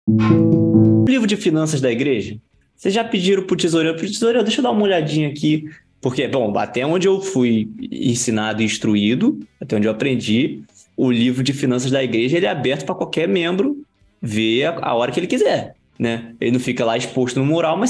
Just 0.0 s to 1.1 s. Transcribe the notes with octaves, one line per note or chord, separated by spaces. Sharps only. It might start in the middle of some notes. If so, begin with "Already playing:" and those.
A2
E3
E3
A2